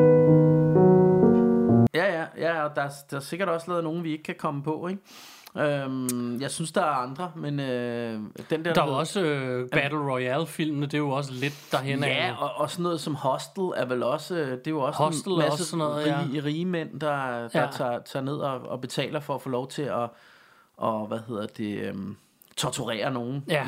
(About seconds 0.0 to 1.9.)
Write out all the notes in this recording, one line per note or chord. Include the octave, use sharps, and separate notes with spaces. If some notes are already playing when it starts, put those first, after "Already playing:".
Already playing: D#3 B3 B4
D#3
F#3
A#3
A#2